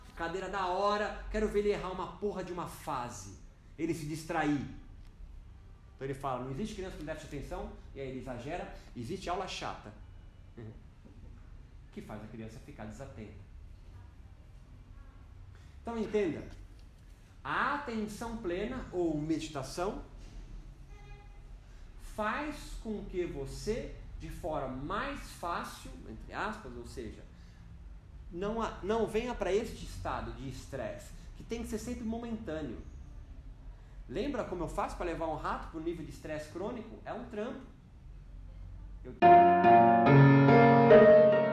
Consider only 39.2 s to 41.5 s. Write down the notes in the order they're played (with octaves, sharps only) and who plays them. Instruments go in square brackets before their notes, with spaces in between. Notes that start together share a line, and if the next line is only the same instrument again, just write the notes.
[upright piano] F#2 [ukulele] F4
[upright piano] A#2 [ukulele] F4
[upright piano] C#3 [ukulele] A4
[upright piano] A#3 [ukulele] A4
[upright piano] A3 [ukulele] D#5
[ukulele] A#4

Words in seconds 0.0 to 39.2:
cadeira da hora, quero ver ele errar uma porra de uma fase, ele se distrair. Então ele fala: não existe criança com déficit de atenção, e aí ele exagera, existe aula chata, que faz a criança ficar desatenta. Então entenda, a atenção plena ou meditação faz com que você, de forma mais fácil, entre aspas, ou seja, não, não venha para este estado de estresse, que tem que ser sempre momentâneo. Lembra como eu faço para levar um rato para o nível de estresse crônico? É um trampo. Eu